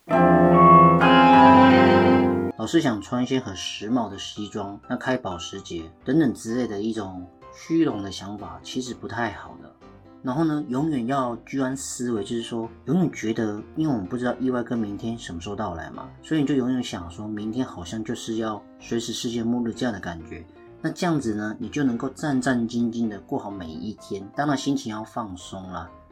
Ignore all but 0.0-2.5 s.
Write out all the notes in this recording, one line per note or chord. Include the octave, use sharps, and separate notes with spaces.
E2 F3 C4 D4 E5
E3 C#6
C#3 C4 G#4 G#5 C6 F6
G1 F2 C3 B5
G3 F4 A#4